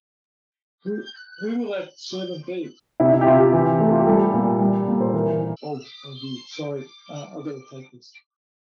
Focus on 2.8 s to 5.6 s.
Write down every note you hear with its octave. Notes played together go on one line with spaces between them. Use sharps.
C3 E4
E4
G4
C3 F4
G4
E3
A3
F4
G4
G3 A4
A#2
G3
A#2
C5
E3 A#4
E3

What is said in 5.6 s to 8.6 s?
Oh, oh sorry, uh, I've got to take this.